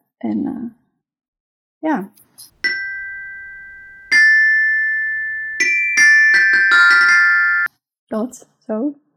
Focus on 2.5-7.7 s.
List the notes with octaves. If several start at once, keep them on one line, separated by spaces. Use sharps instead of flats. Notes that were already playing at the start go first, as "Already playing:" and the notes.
G6 B6
A6 C7
B6 D7
A6 C7
G6 B6
G6
F6 A6
G6 B6
B6
A6 C7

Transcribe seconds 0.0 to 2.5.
En uh, ja,